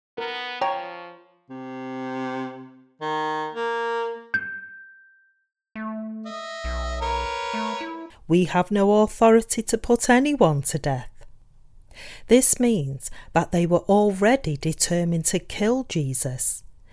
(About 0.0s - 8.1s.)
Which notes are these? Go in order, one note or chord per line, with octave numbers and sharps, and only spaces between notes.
B3 A#4
F3 C#5 G5 A#5
C3
D#3
A#3
G6
A3
D#5 E5
B1
A#4 B4 C#5
A3
E4